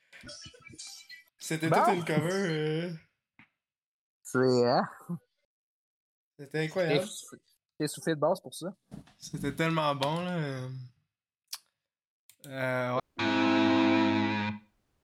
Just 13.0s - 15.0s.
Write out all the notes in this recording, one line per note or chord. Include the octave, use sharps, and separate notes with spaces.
G#2 C4 E4